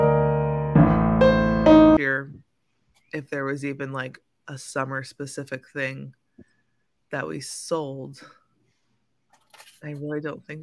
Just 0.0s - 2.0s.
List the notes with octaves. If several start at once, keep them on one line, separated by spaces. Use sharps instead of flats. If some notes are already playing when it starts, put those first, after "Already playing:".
Already playing: D2 A#4 D5 D#5
A1 A2
C5
D#4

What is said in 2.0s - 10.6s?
year if there was even like a summer specific thing that we sold. I really don't think